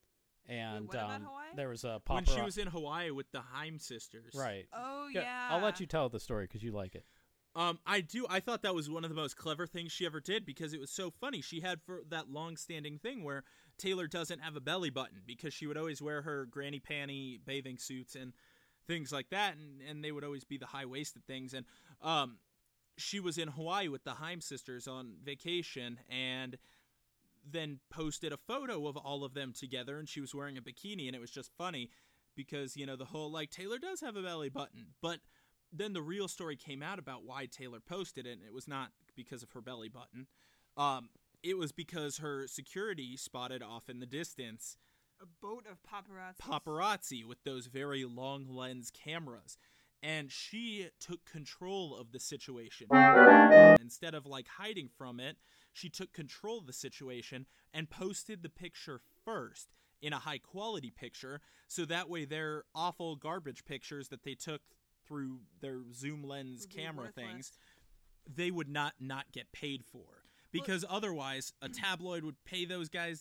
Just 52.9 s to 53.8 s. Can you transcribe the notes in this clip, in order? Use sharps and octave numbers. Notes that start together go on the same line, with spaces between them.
C#3 C4
F#3 G3 B3 A#4 B4
D#3 G3 A3 A#3 C#4 D4
C2 B2 E3 G#3 D4 D#5